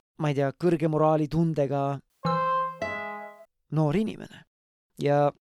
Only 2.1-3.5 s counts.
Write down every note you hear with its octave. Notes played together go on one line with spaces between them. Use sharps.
E3 C5 E6
G#3 E5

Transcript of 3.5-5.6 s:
noor inimene. ja